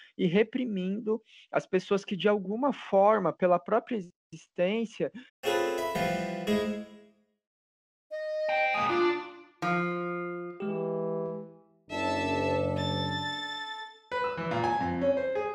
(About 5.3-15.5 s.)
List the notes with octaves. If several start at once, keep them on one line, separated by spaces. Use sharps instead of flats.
C4 C#4 F4 G#4 A4 B4
E5 B5
E3 F3 G3 B3 F4
G#2 G#3 E4 G#4
D#5
C5 G5
G#3 A#3 D#6
D4 F4
F3
E3 G#3 G4
F#1 D4 A4 E5 A5
A6
B4
E6
E3
A#2
G#5
F2
C#4
C5
G#4